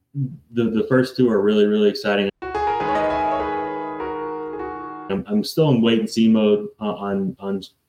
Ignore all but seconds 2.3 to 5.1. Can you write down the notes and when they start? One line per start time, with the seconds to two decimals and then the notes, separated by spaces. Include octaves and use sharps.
2.42 F#4
2.55 G#4
2.67 A#4
2.80 D#3 G#3 G#4 B4
2.88 C#5
2.94 B4 D#5
3.10 E5 G#5
3.32 C#5
3.40 G#4 B4
4.00 F#4 A#4
4.53 G#4
4.59 F#4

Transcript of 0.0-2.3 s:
the the first two are really really exciting.